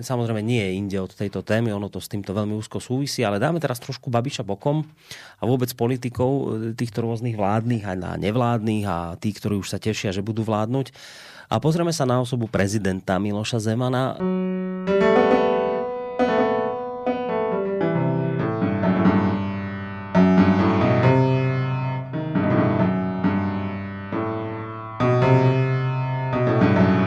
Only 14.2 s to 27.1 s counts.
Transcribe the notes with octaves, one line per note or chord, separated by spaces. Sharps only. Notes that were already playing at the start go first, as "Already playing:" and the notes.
Already playing: F#3
G3
A3
B3
B3
B3
A3
B3
B3
A3
G3
G3
E3
C3
A2
G2
F#2
A2
G2
F#2
G2
A2
B2
C3
D#3
G2
B2
A2
G2
F#2
G2
A2
B2
C3
B2
A2
G2
F#2